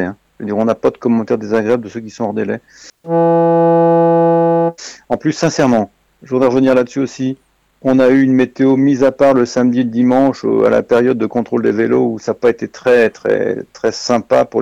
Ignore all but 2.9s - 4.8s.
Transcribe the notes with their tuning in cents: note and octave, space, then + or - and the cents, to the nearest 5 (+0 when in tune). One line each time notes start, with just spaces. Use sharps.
E3 +25